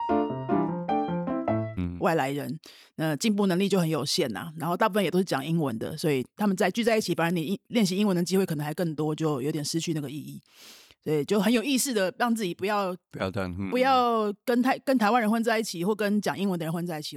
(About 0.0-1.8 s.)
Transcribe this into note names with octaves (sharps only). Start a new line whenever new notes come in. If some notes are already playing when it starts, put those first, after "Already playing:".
Already playing: A#5
A3 D4 F4
C3
E3 G3 D4 F4
F3
A3 D4 G5
F3
C4 E4
A2 E5